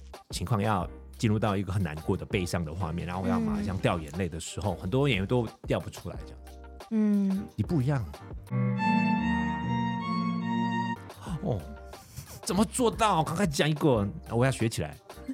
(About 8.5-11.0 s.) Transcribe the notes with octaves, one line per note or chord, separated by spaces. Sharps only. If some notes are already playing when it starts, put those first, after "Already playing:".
Already playing: B2 G3
A2 E3 G3 A#3 A5
D#2 D#3 F#3 A#5
B2 F#3 A#3 A#5
A2 F3 A#3 C#6
A#2 F#3 A#3 A#5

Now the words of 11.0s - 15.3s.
哦，怎么做到？刚才讲一个，我要学起来。